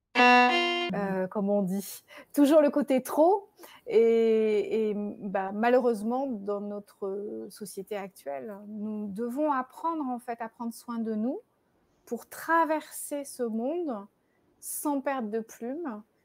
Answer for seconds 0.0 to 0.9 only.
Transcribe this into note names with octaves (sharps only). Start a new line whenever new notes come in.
B3
F4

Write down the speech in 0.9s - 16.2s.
Euh, comme on dit. Toujours le côté trop. Et, bah, malheureusement, dans notre société actuelle, nous devons apprendre en fait à prendre soin de nous pour traverser ce monde sans perdre de plume